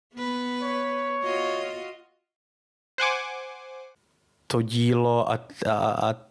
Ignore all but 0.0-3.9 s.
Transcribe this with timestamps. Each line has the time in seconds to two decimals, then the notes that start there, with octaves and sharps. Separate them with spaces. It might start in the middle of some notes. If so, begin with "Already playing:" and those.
0.14 B3 B4
0.62 C#5
1.23 F4 F#4 D#5
2.98 C5 F#5 G#5 D6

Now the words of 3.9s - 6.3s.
to dílo a, a, a